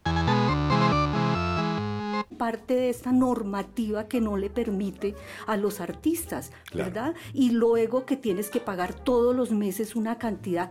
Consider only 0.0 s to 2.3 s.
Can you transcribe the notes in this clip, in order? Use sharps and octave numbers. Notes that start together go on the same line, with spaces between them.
E2 G#5
G#5
B2 G#3 A5
D2 C5
C3 E3 G#3 C5
C5
D2 D5
C3 E3 G#3
F2 E5
E3 G#3
G#2
G#3
C5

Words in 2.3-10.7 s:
parte de esta normativa que no le permite a los artistas, Claro. ¿verdad? Y luego que tienes que pagar todos los meses una cantidad